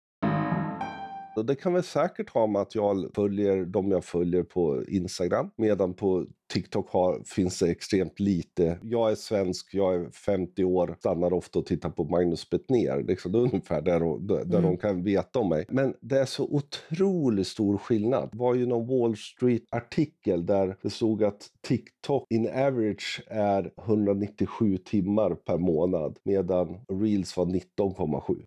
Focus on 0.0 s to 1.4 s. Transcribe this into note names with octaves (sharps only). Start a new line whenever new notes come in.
G#1
F2
G5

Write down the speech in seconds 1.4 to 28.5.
Och det kan väl säkert ha med att jag följer de jag följer på Instagram. Medan på TikTok har, finns det extremt lite. Jag är svensk, jag är 50 år, stannar ofta och tittar på Magnus Bettner. Liksom, det är ungefär där, där mm. de kan veta om mig. Men det är så otroligt stor skillnad. Det var ju någon Wall Street-artikel där det stod att TikTok in average är 197 timmar per månad medan Reels var 19,7.